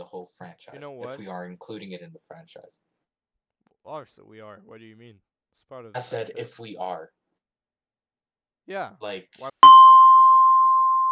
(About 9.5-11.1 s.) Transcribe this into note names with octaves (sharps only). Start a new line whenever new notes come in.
C6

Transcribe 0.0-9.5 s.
whole franchise. You know what? If we are including it in the franchise, Obviously, we are. What do you mean? It's part of. I said franchise. if we are. Yeah. like Why